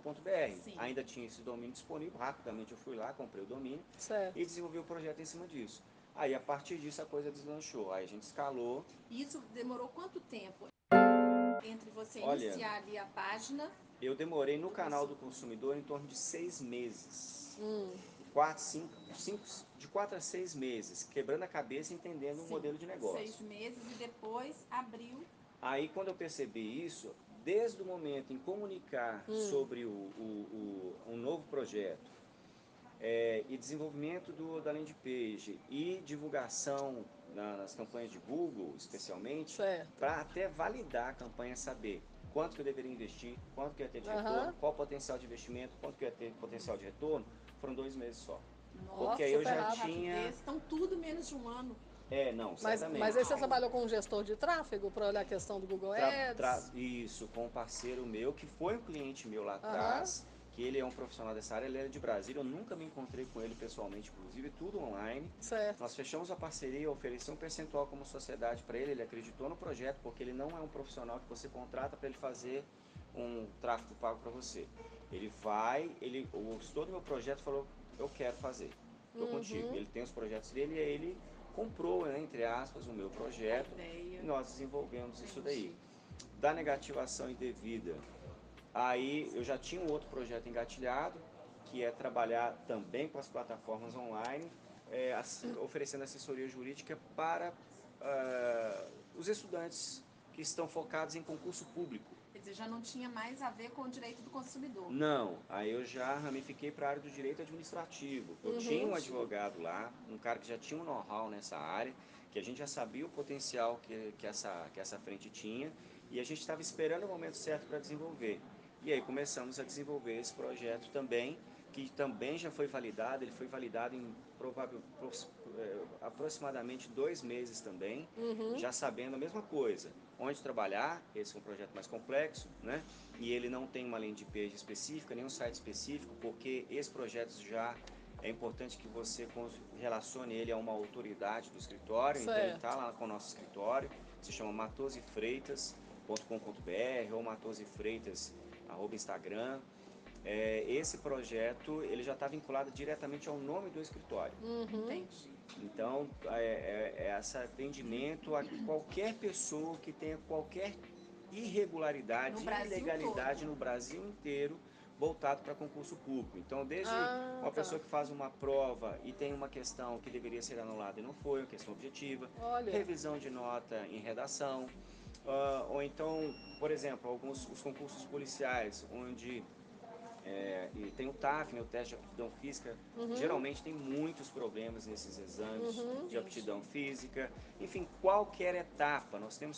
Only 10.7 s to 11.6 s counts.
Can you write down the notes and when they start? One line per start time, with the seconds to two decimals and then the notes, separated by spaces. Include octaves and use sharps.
10.91 G3 B3 G#4 A4 C5 F5